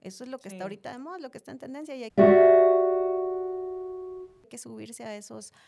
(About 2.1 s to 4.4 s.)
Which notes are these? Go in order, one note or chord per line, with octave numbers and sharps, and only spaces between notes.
F#4 G4 D5 E5